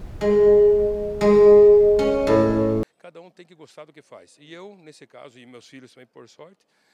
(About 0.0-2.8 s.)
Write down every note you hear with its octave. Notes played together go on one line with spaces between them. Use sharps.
G#3
G#3
C#4
A2